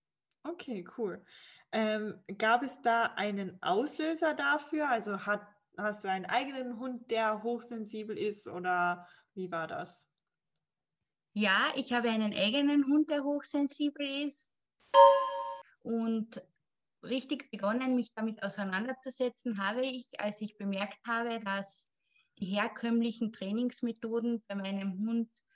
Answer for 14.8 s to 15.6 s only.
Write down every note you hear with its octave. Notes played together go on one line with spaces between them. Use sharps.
C#5 A#5 C6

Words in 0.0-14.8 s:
Okay, cool. Ähm, gab es da einen Auslöser dafür? Also hat, hast du einen eigenen Hund, der hochsensibel ist oder wie war das? Ja, ich habe einen eigenen Hund, der hochsensibel ist.